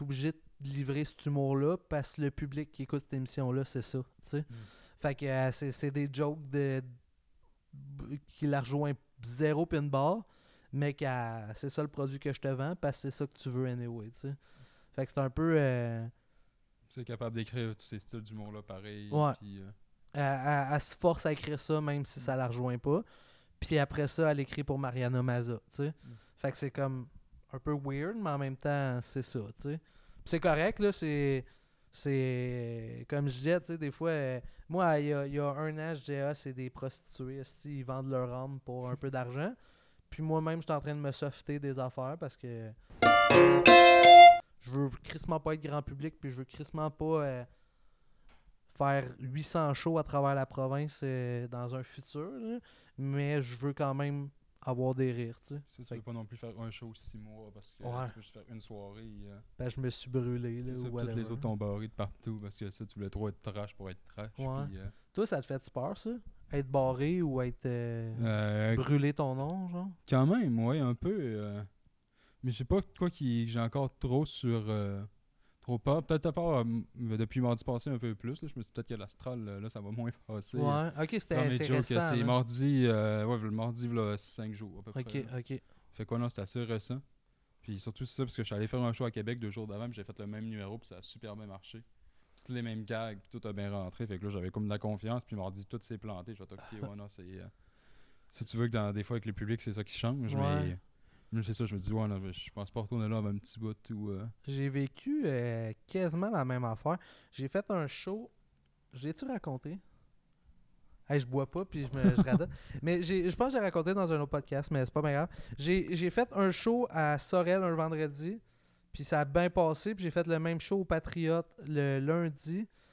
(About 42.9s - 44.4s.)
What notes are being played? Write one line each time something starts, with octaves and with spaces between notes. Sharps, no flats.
D5 F5
C#3 F3
F4 C5 E5
F5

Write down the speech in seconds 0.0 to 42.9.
obligée de livrer cet humour-là parce que le public qui écoute cette émission-là, c'est ça. sais. Fait que euh, c'est c'est des jokes de, qui la rejoint zéro pin barre, mais c'est ça le produit que je te vends parce que c'est ça que tu veux anyway, tu sais. Fait que c'est un peu... euh, C'est capable d'écrire tous ces styles d'humour-là pareil. Ouais. Puis, euh, elle, elle- elle se force à écrire ça même si ça la rejoint pas. Puis après ça, elle écrit pour Mariana Maza, tu sais. Fait que c'est comme un peu weird, mais en même temps, c'est ça, tu sais. C'est correct, là, c'est... C'est comme je disais, tu sais, des fois, euh, moi, il y, a, un an, je ah, c'est des prostituées, ils vendent leur âme pour un peu d'argent. Puis moi-même, j'étais en train de me softer des affaires parce que